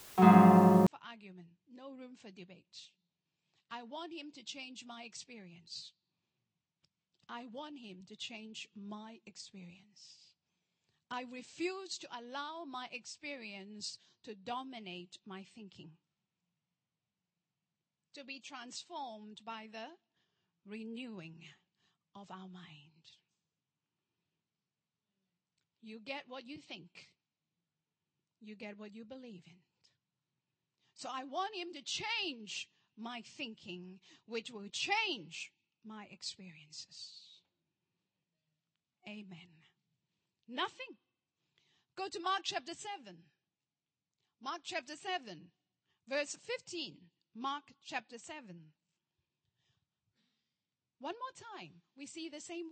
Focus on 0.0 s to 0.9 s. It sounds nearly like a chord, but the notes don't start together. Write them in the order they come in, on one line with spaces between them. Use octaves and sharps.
F#3 G#2 F3 C#4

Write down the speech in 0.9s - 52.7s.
for argument, no room for debate. I want him to change my experience. I want him to change my experience. I refuse to allow my experience to dominate my thinking. To be transformed by the renewing of our mind. You get what you think. You get what you believe in. So I want him to change my thinking, which will change my experiences. Amen. Nothing. Go to Mark chapter 7. Mark chapter 7, verse 15. Mark chapter 7. One more time, we see the same